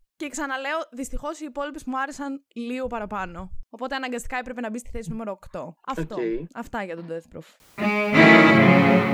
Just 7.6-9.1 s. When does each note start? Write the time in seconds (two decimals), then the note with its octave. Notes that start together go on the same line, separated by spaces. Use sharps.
7.80 G#3
8.15 D#3 E3 F#3 A3 C#4 E4
8.54 A2 C#3 F3 F#3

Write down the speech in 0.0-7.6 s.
Και ξαναλέω, δυστυχώς οι υπόλοιπες μου άρεσαν λίγο παραπάνω. Οπότε αναγκαστικά έπρεπε να μπει στη θέση νούμερο 8. Αυτό. Οκ. Αυτά για τον Death Proof.